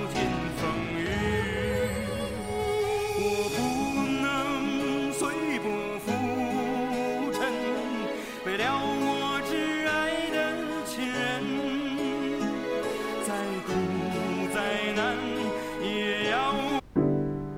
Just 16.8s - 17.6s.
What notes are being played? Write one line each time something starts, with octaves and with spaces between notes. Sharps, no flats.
D3 G3 B3 E4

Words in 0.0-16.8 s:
进风雨。我不能随波浮沉，为了我挚爱的亲人。再苦再难也要